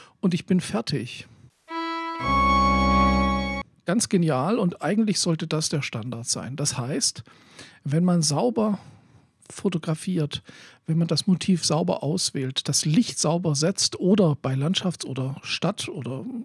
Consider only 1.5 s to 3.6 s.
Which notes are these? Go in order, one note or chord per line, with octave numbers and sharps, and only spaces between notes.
E4
C2 C#4 C#6